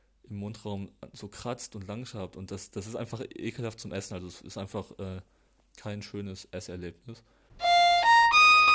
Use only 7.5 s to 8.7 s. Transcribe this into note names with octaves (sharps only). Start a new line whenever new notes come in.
F5
A#5
D#6